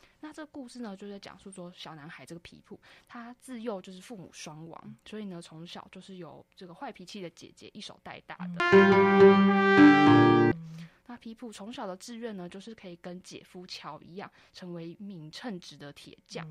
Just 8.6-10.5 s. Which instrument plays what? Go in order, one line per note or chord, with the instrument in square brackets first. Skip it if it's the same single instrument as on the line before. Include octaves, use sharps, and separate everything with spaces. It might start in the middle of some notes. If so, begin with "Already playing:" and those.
Already playing: [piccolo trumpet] F4
[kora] G3
[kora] G3 [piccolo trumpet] G4
[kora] G3
[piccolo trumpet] G4
[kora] D3
A#2